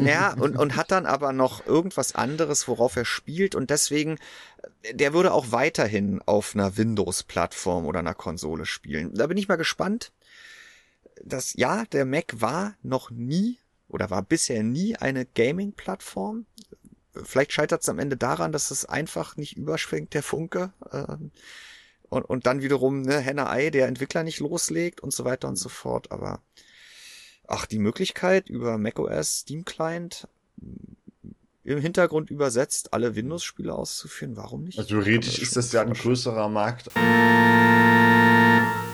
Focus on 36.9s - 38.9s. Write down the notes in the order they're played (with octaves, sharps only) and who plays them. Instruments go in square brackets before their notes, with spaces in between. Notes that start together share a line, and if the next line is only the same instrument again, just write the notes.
[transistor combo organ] A2 F3 A#3 A4 A#4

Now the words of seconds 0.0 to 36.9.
ja, und, und hat dann aber noch irgendwas anderes, worauf er spielt und deswegen, der würde auch weiterhin auf einer Windows-Plattform oder einer Konsole spielen. Da bin ich mal gespannt. dass ja, der Mac war noch nie oder war bisher nie eine Gaming-Plattform. Vielleicht scheitert es am Ende daran, dass es einfach nicht überschwingt, der Funke. Ähm, und, und dann wiederum ne, Henne-Ei, der Entwickler nicht loslegt und so weiter und so fort. Aber ach, die Möglichkeit über macOS Steam Client im Hintergrund übersetzt alle Windows-Spiele auszuführen. Warum nicht? Also theoretisch das ist das ja ein größerer Markt